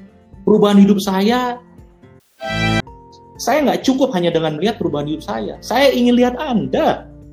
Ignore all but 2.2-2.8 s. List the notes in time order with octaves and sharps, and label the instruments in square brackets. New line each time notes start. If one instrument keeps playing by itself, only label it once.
[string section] A1 A2 E3 E5 G5